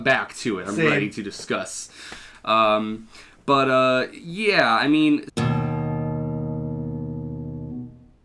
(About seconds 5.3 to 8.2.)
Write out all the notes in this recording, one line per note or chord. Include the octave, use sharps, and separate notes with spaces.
D#2 B2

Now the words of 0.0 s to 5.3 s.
back to it. I'm Same. ready to discuss. Um, but uh, yeah, I mean,